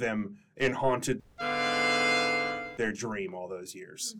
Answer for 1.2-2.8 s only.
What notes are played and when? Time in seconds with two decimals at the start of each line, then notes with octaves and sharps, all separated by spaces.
1.40 G#2 D3 B3 F5